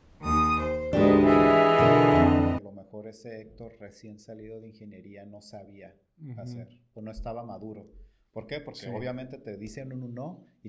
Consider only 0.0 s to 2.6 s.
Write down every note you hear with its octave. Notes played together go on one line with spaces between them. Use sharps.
D#2 D#6
C5
D2 G#2 G#3 D4 G4 B4 D#5
E3 G#4 D#5 E5 G#5
B2 D3 F4 A#4
F2 A2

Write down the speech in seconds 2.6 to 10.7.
lo mejor ese Héctor recién salido de ingeniería no sabía hacer o no estaba maduro. ¿Por qué? Porque obviamente te dicen un no y